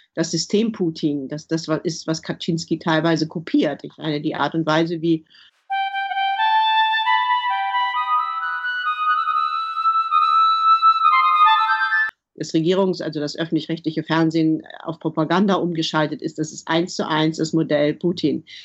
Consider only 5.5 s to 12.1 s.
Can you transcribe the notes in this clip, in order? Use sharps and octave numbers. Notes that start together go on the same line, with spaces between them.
G5
G5
F#5
G5
A5
B5
B5
G5
B5
D#6
E6
F#6
F#6
D#6
F#6
E6
D#6
E6
D#6
E6
D#6
C6
D#6
D#6
A5
E6
G6
G6
A6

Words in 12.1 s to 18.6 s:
des Regierungs-, also das öffentlich-rechtliche Fernsehen auf Propaganda umgeschaltet ist. Das ist eins zu eins das Modell Putin.